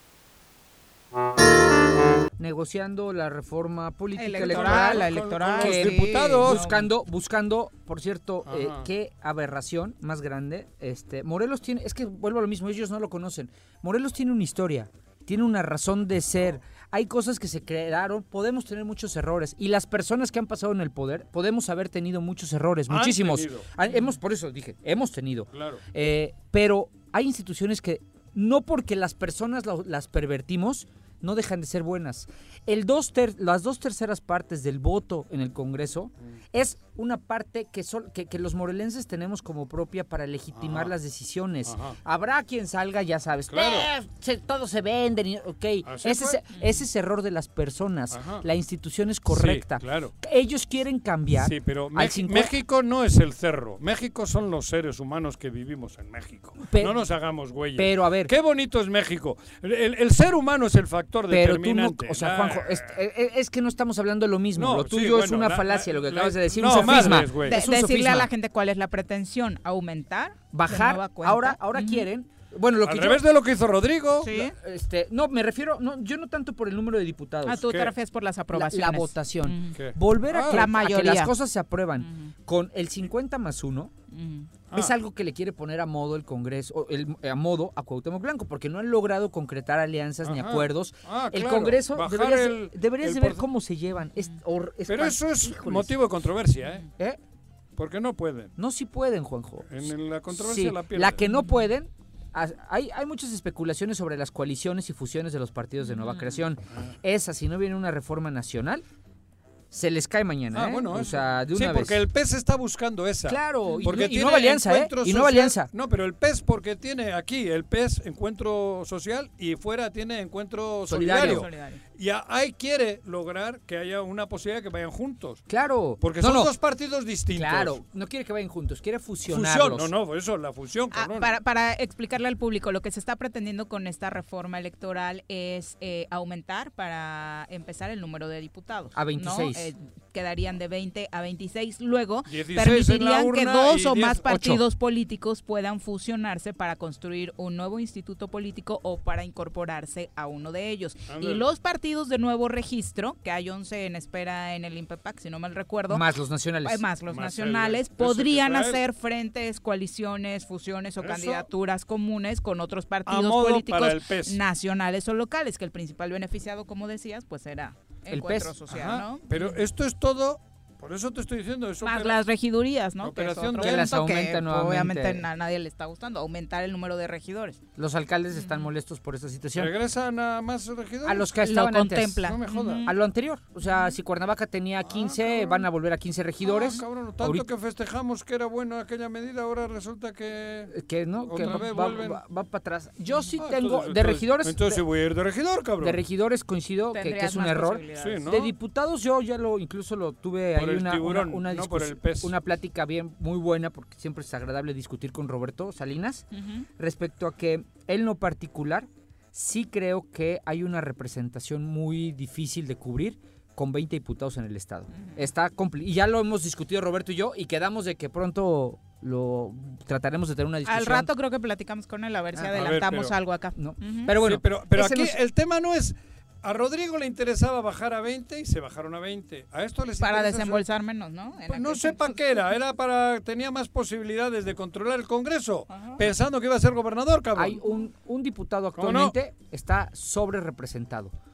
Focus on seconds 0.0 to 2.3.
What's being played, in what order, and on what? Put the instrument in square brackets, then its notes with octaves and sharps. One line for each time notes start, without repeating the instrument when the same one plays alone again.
[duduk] B2
[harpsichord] D#2 A4 A#5 [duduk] F4
[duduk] D4
D3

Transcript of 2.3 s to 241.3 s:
Negociando la reforma política electoral, la electoral, los diputados buscando, buscando, por cierto, eh, qué aberración más grande. Este, Morelos tiene, es que vuelvo a lo mismo, ellos no lo conocen. Morelos tiene una historia, tiene una razón de ser. Hay cosas que se crearon, podemos tener muchos errores y las personas que han pasado en el poder podemos haber tenido muchos errores, muchísimos. Hemos, por eso dije, hemos tenido. Claro. Eh, pero hay instituciones que no porque las personas las pervertimos, no dejan de ser buenas. El dos las dos terceras partes del voto en el Congreso es una parte que, que, los morelenses tenemos como propia para legitimar las decisiones. Habrá quien salga, ya sabes, claro. Eh, todos se venden, ok. Ese es, ese error de las personas. La institución es correcta. claro. Ellos quieren cambiar. Sí, pero México no es el cerro. México son los seres humanos que vivimos en México. no nos hagamos güeyes. Pero a ver. Qué bonito es México. el ser humano es el factor pero determinante. Tú no, o sea, Juanjo, es, es, que no estamos hablando de lo mismo. lo tuyo es una falacia, lo que acabas de decir, un sofisma. decirle a la gente cuál es la pretensión, aumentar, bajar. Ahora, ahora quieren bueno, lo que Al revés de lo que hizo Rodrigo. ¿Sí? Este, no, me refiero, no, yo no tanto por el número de diputados. Ah, tú te refieres por las aprobaciones. La, votación. Volver a, ah, que, las cosas se aprueban con el 50 más 1 es ah. algo que le quiere poner a modo el Congreso, el, a modo a Cuauhtémoc Blanco, porque no han logrado concretar alianzas ni acuerdos. Ah, el Congreso deberías, de ver cómo se llevan. Pero eso es motivo de controversia, ¿eh? ¿eh? Porque no pueden. No, sí pueden, Juanjo. En la controversia la pierden. La que no pueden hay, hay muchas especulaciones sobre las coaliciones y fusiones de los partidos de nueva mm. creación. Esa, si no viene una reforma nacional, se les cae mañana. Ah, ¿eh? bueno, o sea, de una sí, porque el PES está buscando esa. Claro, porque y, nueva alianza, ¿eh? Y nueva alianza. No, pero el PES porque tiene aquí el PES encuentro social y fuera tiene encuentro solidario. Y ahí quiere lograr que haya una posibilidad de que vayan juntos. Claro. Porque son dos partidos distintos. Claro, no quiere que vayan juntos, quiere fusionarlos. Fusión, no, no, eso, la fusión. Ah, para, para, explicarle al público, lo que se está pretendiendo con esta reforma electoral es eh, aumentar para empezar el número de diputados. A 26 quedarían de 20 a 26. Luego permitirían que dos o más partidos políticos puedan fusionarse para construir un nuevo instituto político o para incorporarse a uno de ellos. Y los partidos de nuevo registro, que hay 11 en espera en el INPEPAC, si no mal recuerdo. Más los nacionales. Eh, más los nacionales, podrían hacer frentes, coaliciones, fusiones o candidaturas comunes con otros partidos políticos nacionales o locales, que el principal beneficiado, como decías, pues era el encuentro social, ¿no? Pero esto es todo por eso te estoy diciendo eso. Más las regidurías, ¿no? operación que, las aumentan Obviamente a nadie le está gustando, aumentar el número de regidores. Los alcaldes están molestos por esta situación. ¿Regresan a más regidores? A los que estaban lo contempla. No me jodas. A lo anterior. O sea, si Cuernavaca tenía 15, ah, van a volver a 15 regidores. Ah, cabrón, tanto que festejamos que era bueno aquella medida, ahora resulta que... Que no, que va, va, para atrás. Yo sí ah, tengo de regidores... Entonces voy a ir de regidor, cabrón. De regidores coincido que, es un error. De diputados yo ya lo incluso lo tuve ahí una, una, una, plática bien muy buena porque siempre es agradable discutir con Roberto Salinas respecto a que él no particular sí creo que hay una representación muy difícil de cubrir con 20 diputados en el estado. Está y ya lo hemos discutido Roberto y yo y quedamos de que pronto lo trataremos de tener una discusión. Al rato creo que platicamos con él a ver si ah, adelantamos algo acá. No. Pero bueno, pero, pero aquí el tema no es a Rodrigo le interesaba bajar a 20 y se bajaron a 20. A esto les Para desembolsar menos, ¿no? Pues no sé para qué era. Era para. Tenía más posibilidades de controlar el Congreso. Pensando que iba a ser gobernador, cabrón. Hay un, un diputado actualmente está sobre representado.